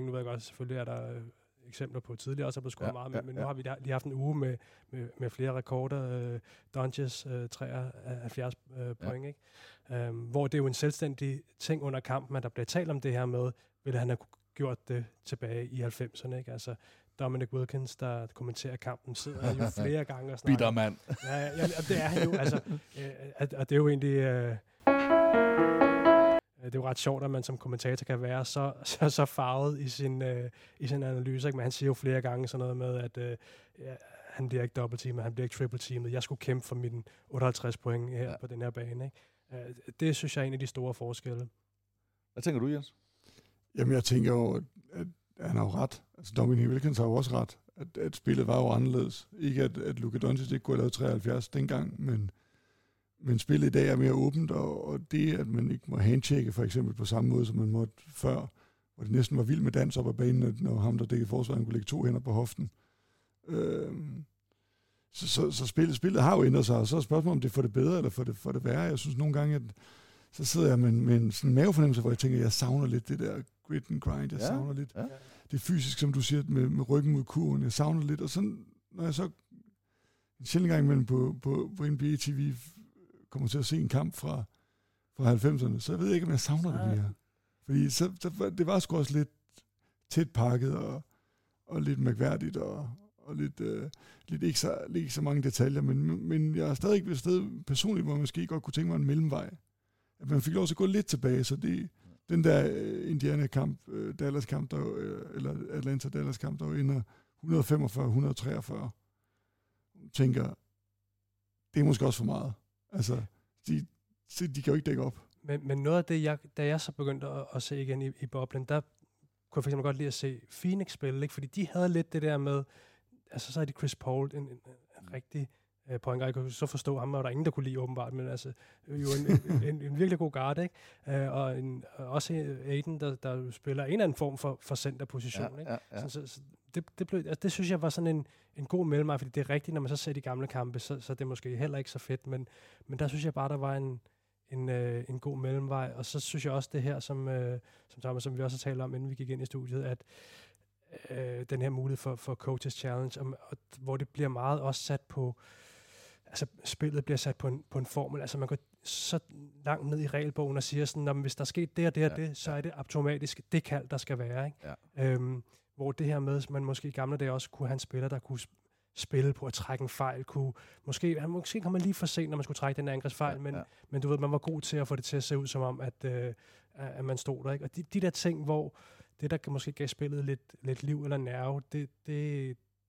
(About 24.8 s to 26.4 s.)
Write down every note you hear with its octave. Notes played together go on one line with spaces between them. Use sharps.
C#4
E4
A#3
E3
C#4
E4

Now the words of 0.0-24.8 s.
Nu ved jeg godt, selvfølgelig er der eksempler på tidligere også er blevet scoret ja, meget, men, ja, men nu ja. har vi lige haft en uge med, med, med flere rekorder. Øh, Dunges øh, 73 øh, point, ja. ikke? Um, hvor det er jo en selvstændig ting under kampen, at der bliver talt om det her med, ville han have gjort det tilbage i 90'erne, ikke? Altså, Dominic Wilkins, der kommenterer kampen, sidder jo flere gange og snakker. Bitter mand. Ja, ja, ja, det er han jo. Altså, øh, og det er jo egentlig... Øh,